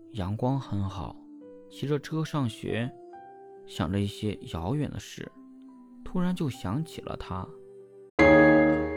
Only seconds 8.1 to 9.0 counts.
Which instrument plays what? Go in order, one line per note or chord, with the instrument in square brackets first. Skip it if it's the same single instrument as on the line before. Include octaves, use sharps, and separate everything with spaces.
[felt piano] D#2 G#4 C#5 G#6 C7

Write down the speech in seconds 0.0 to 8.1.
阳光很好，骑着车上学，想着一些遥远的事，突然就想起了他。